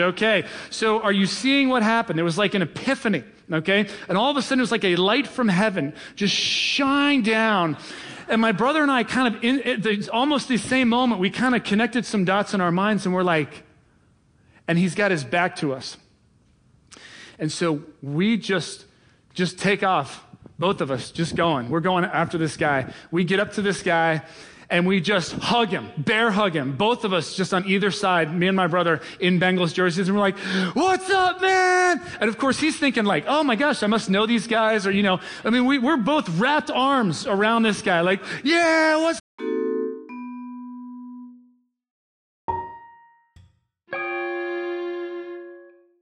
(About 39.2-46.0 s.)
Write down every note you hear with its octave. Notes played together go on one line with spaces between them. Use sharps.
A#3 C4 D#4 F#4 G4 A4
B3
A#5
F4 C#5 G5 D#6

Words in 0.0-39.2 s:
Okay. So are you seeing what happened? It was like an epiphany. Okay. And all of a sudden it was like a light from heaven just shine down. And my brother and I kind of, in the, almost the same moment, we kind of connected some dots in our minds and we're like, and he's got his back to us. And so we just, just take off, both of us, just going. We're going after this guy. We get up to this guy and we just hug him, bear hug him, both of us just on either side, me and my brother in Bengals jerseys, and we're like, what's up, man? And of course he's thinking like, oh my gosh, I must know these guys, or you know, I mean, we, we're both wrapped arms around this guy, like, yeah, what's